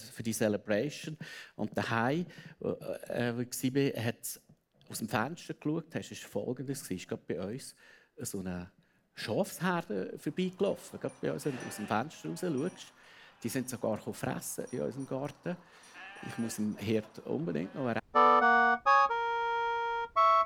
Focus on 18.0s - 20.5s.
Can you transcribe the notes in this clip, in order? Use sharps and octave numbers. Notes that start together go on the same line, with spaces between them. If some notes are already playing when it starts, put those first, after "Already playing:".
B3 A4 D5
A#3 F#5
C#5 G#5 D#6
A#4
E5 C#6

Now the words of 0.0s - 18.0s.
für die Celebration und daheim, äh, wo ich war, hat aus dem Fenster geschaut. Das war folgendes: ist gerade bei uns so eine Schafsherde vorbeigelaufen. Gerade bei uns aus dem Fenster raus schaust. Die sind sogar fressen in unserem Garten. Ich muss dem Herd unbedingt noch eine